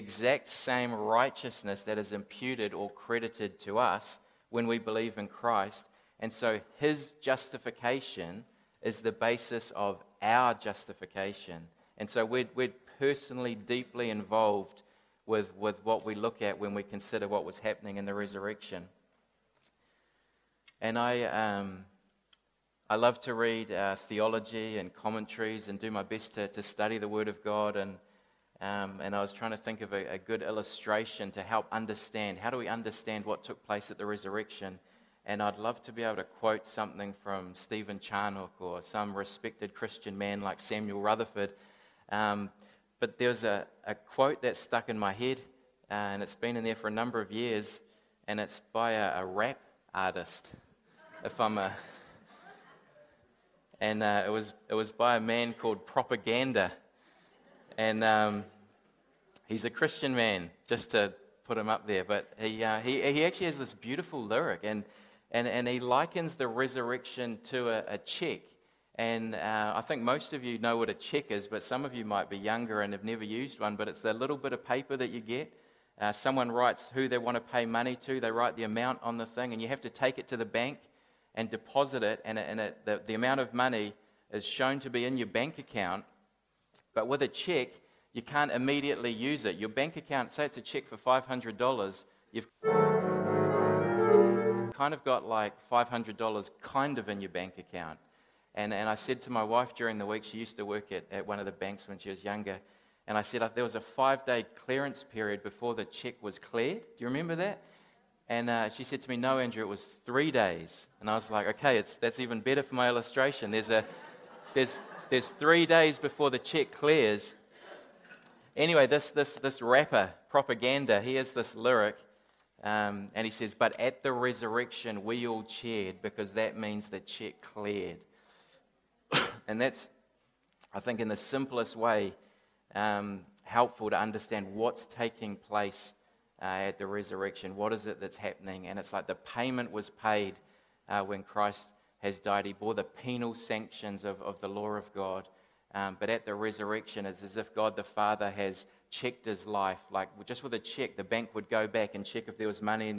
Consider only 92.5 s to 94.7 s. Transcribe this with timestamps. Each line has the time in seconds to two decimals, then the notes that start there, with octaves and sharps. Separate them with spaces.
92.63 G#2 D#3 F#3 A3 A4
92.92 G#2 D#3 F#3 A3
93.20 G#2 D#3 F#3 A3
93.49 G#2 D#3 F#3 A3 G#4
93.78 A#2 G3 A#3 A#4
93.97 A4
94.06 A#2 G3 A#3 G#4
94.35 A#2 G3 A#3 A4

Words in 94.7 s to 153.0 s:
kind of got like $500 kind of in your bank account. And, and I said to my wife during the week, she used to work at, at one of the banks when she was younger, and I said there was a five day clearance period before the check was cleared. Do you remember that? And uh, she said to me, No, Andrew, it was three days. And I was like, Okay, it's, that's even better for my illustration. There's, a, there's, there's three days before the check clears. Anyway, this, this, this rapper, Propaganda, he has this lyric. Um, and he says, But at the resurrection, we all cheered because that means the check cleared. and that's, I think, in the simplest way, um, helpful to understand what's taking place uh, at the resurrection. What is it that's happening? And it's like the payment was paid uh, when Christ has died. He bore the penal sanctions of, of the law of God. Um, but at the resurrection, it's as if God the Father has checked his life. Like just with a check, the bank would go back and check if there was money in